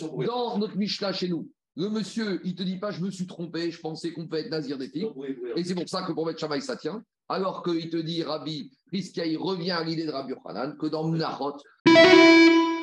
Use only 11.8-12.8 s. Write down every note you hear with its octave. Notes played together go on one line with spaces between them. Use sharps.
E4
E5
F#4
E4